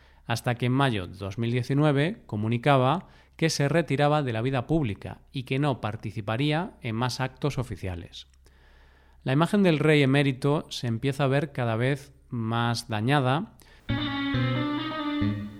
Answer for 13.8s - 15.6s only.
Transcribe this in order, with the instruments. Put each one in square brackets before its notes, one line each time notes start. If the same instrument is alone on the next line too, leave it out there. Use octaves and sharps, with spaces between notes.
[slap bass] A#2 [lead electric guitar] C#4
[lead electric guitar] D4
C#4
[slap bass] B2 [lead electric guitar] C4
[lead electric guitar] D4
D#4
D#4
D4
[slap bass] G#2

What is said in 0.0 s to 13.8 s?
hasta que en mayo de 2019 comunicaba que se retiraba de la vida pública y que no participaría en más actos oficiales. La imagen del rey emérito se empieza a ver cada vez más dañada